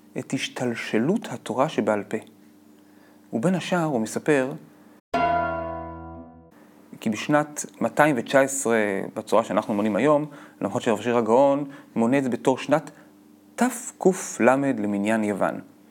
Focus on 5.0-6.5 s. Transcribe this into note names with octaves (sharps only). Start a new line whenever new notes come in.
E2 B3 F5